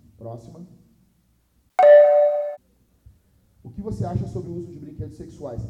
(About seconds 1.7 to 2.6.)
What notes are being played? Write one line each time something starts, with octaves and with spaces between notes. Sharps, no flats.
D5 F#5